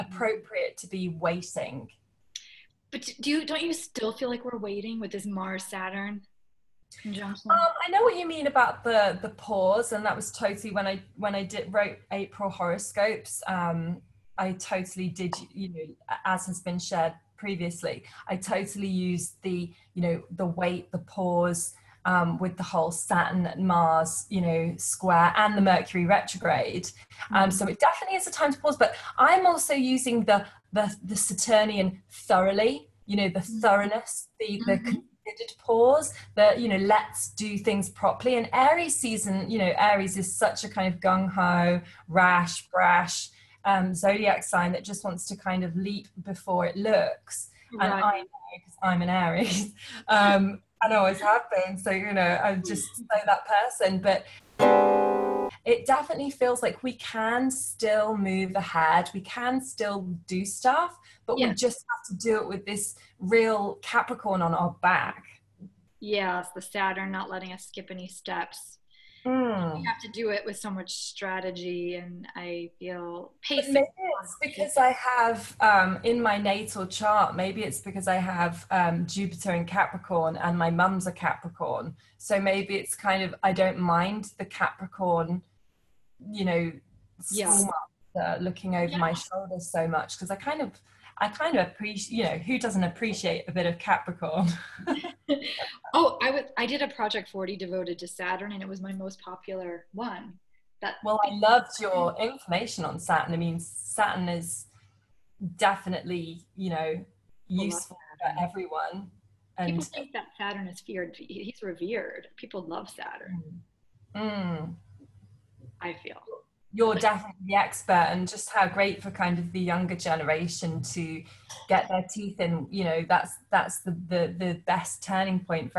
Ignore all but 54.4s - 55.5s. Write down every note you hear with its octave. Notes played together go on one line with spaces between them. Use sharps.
G#3 B3 C4 D4 G4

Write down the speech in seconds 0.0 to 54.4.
appropriate to be waiting. But do you, don't you still feel like we're waiting with this Mars Saturn? Um, I know what you mean about the the pause, and that was totally when I when I did wrote April horoscopes. Um, I totally did, you know, as has been shared previously. I totally used the you know the wait, the pause. Um, with the whole Saturn and Mars, you know, square and the Mercury retrograde. Um, so it definitely is a time to pause. But I'm also using the the, the Saturnian thoroughly, you know, the mm-hmm. thoroughness, the the mm-hmm considered pause the, you know let's do things properly and aries season you know aries is such a kind of gung-ho rash brash um, zodiac sign that just wants to kind of leap before it looks right. and i know because i'm an aries um, and always have been so you know i'm just hmm. so that person but